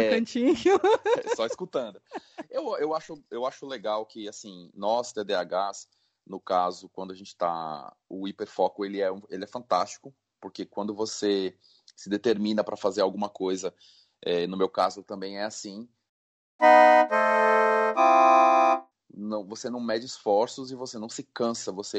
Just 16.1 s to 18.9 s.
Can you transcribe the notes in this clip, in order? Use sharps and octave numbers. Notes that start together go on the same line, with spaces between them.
B3 D#4 D#5 B5
A3 A4 C5 D#5
C4 E4 F4 D6 D#6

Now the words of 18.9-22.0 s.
Não, você não mede esforços e você não se cansa, você